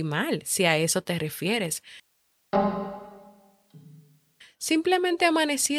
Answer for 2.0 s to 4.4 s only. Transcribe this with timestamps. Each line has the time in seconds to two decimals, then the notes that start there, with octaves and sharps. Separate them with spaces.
2.53 G3 G#3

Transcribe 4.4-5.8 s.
Simplemente amanecí